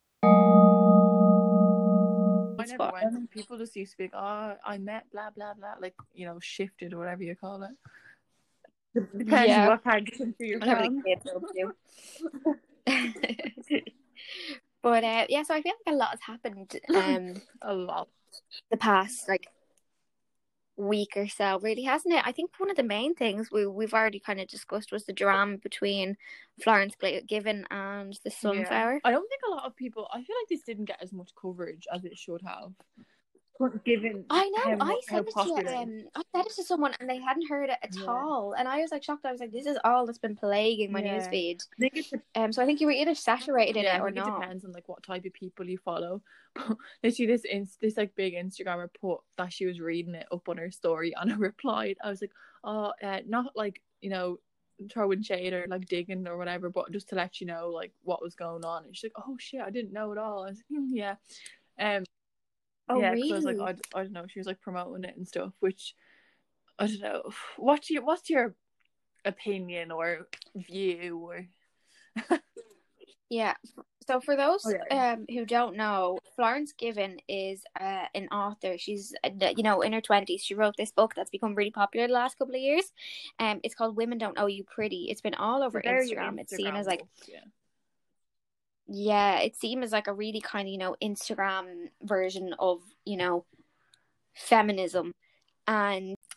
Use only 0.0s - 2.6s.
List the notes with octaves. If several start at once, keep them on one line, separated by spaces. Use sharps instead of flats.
F#3 G#3 A3 A#4 D#5 D#6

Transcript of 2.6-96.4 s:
I never but- went. People just used to be like, "Oh, I met blah blah blah," like you know, shifted or whatever you call it. Depends Yeah. what part of the country you're Whatever from. the kids but uh, yeah, so I feel like a lot has happened um A lot. the past like week or so, really, hasn't it? I think one of the main things we we've already kind of discussed was the drama between Florence Given and the Slumflower. Yeah. I don't think a lot of people. I feel like this didn't get as much coverage as it should have. Given I know. how, I said it to um, I said it to someone, and they hadn't heard it at Yeah. all. And I was like shocked. I was like, "This is all that's been plaguing my Yeah. newsfeed." I think it's Um, so I think you were either saturated in it or think it not. depends on like what type of people you follow. But literally, this inst- this like big Instagram report that she was reading it up on her story, and I replied. I was like, "Oh, uh, not like you know." throwing shade or like digging or whatever but just to let you know like what was going on and she's like oh shit I didn't know at all I was like mm, yeah um Oh, yeah 'cause I was really? like I, I don't know she was like promoting it and stuff which I don't know what's your what's your opinion or view or Yeah. So for those Oh, yeah. um who don't know, Florence Given is uh, an author. She's uh, you know in her twenties. She wrote this book that's become really popular the last couple of years. Um, it's called Women Don't Owe You Pretty. It's been all over Very Instagram. It's seen as like yeah. Yeah, it seemed as like a really kind of you know Instagram version of you know feminism, and